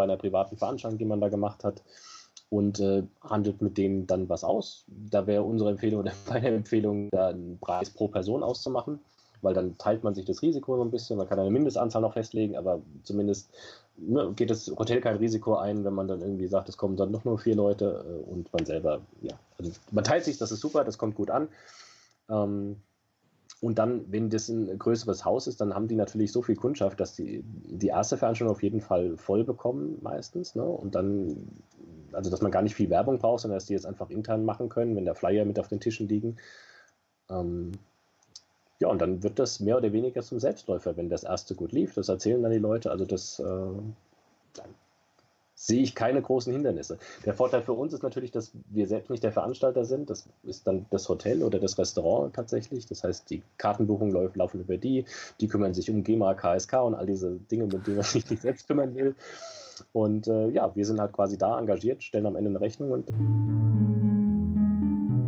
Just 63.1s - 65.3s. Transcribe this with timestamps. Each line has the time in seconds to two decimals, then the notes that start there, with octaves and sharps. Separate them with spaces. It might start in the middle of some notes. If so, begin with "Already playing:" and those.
Already playing: A2
63.20 D4
63.46 A2
63.74 G#3
64.01 G#3
64.28 E2
64.56 G#3
64.82 D4
65.09 B2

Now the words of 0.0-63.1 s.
bei einer privaten Veranstaltung, die man da gemacht hat und äh, handelt mit denen dann was aus. Da wäre unsere Empfehlung oder meine Empfehlung, da einen Preis pro Person auszumachen, weil dann teilt man sich das Risiko so ein bisschen. Man kann eine Mindestanzahl noch festlegen, aber zumindest ne, geht das Hotel kein Risiko ein, wenn man dann irgendwie sagt, es kommen dann doch nur vier Leute äh, und man selber, ja, also man teilt sich, das ist super, das kommt gut an. Ähm, und dann, wenn das ein größeres Haus ist, dann haben die natürlich so viel Kundschaft, dass die die erste Veranstaltung auf jeden Fall voll bekommen, meistens. Ne? Und dann, also dass man gar nicht viel Werbung braucht, sondern dass die jetzt einfach intern machen können, wenn der Flyer mit auf den Tischen liegen. Ähm, ja, und dann wird das mehr oder weniger zum Selbstläufer, wenn das erste gut lief. Das erzählen dann die Leute. Also das, äh, sehe ich keine großen Hindernisse. Der Vorteil für uns ist natürlich, dass wir selbst nicht der Veranstalter sind. Das ist dann das Hotel oder das Restaurant tatsächlich. Das heißt, die Kartenbuchungen laufen über die. Die kümmern sich um GEMA, KSK und all diese Dinge, mit denen man sich nicht selbst kümmern will. Und äh, ja, wir sind halt quasi da engagiert, stellen am Ende eine Rechnung und